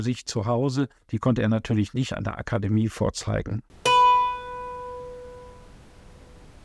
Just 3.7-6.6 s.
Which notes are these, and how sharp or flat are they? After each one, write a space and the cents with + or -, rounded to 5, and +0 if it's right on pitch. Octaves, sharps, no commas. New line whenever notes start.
B4 +5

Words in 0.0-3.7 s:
sich zu Hause. Die konnte er natürlich nicht an der Akademie vorzeigen.